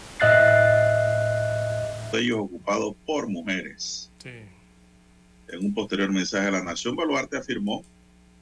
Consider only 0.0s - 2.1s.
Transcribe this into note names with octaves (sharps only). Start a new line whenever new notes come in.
A2 D#5 E5 F#6 A6 C7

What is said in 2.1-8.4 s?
de ellos ocupados por mujeres. En un posterior mensaje a la Nación, Baluarte afirmó